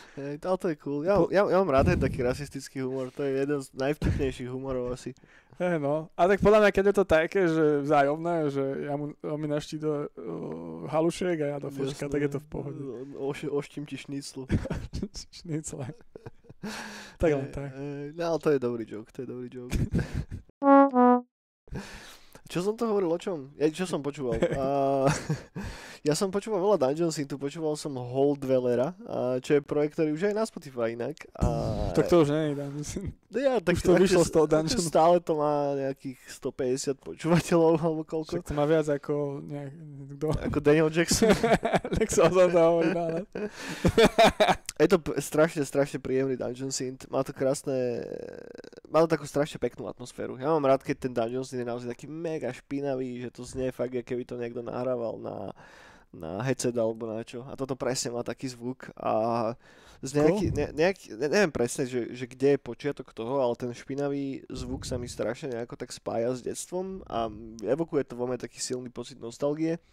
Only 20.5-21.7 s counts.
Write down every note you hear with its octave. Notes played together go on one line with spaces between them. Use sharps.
C#4
B3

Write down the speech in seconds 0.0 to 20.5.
Hej, ale to je cool. Ja, ja, ja mám rád aj taký rasistický humor. To je jeden z najvtipnejších humorov asi. Hej no. A tak podľa mňa, keď je to také, že vzájomné, že ja mu, on mi naští do uh, halušiek a ja do fočka, tak je to v pohode. Oš, oštím ti šniclu. Šnicle. tak len tak. hej, No ale to je dobrý joke, to je dobrý joke.